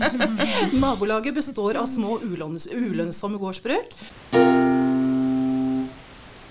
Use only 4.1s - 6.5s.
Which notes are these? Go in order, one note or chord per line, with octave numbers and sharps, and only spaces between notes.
C3 F4 A#4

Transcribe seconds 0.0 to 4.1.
Nabolaget består av små ulønns ulønnsomme gårdsbruk